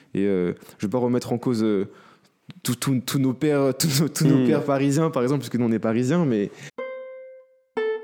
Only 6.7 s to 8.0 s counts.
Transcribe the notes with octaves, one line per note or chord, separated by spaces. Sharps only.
C5
A4